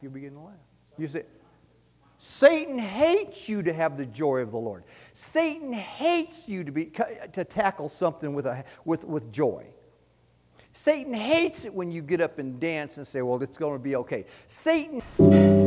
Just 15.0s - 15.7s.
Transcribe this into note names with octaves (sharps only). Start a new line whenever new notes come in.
G2 E3 G3 C#4 E4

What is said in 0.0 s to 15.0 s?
You'll begin to laugh. You say, Satan hates you to have the joy of the Lord. Satan hates you to, be, to tackle something with, a, with, with joy. Satan hates it when you get up and dance and say, Well, it's going to be okay. Satan